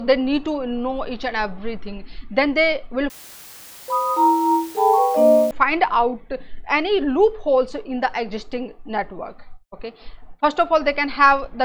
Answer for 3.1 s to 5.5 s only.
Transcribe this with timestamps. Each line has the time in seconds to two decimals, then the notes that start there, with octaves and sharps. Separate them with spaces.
3.88 C5 B5 D#6
4.16 E4 A#5
4.75 G#4 A4 G5 A5 B5
4.93 B4 G5 C#6
5.14 A#3 D4 C5 D#5